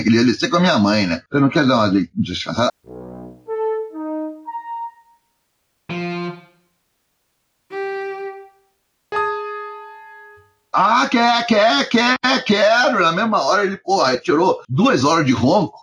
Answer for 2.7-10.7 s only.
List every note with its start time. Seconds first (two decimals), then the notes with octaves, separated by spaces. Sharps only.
2.86 B1
3.48 A4
3.93 D#4
4.48 A#5
5.90 F3
7.71 G4
9.12 G#4 G#5 A5 D#6